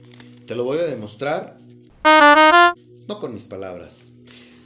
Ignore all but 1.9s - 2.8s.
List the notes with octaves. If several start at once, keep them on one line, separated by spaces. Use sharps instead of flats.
D#4
D4
D#4
F4